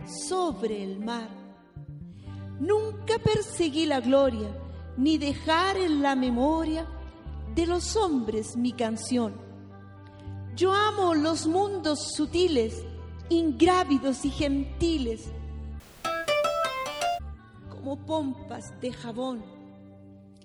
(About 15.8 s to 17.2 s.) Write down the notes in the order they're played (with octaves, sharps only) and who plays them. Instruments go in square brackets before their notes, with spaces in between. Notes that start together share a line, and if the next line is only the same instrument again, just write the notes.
[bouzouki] E4
D5
E5
C5
D4
F5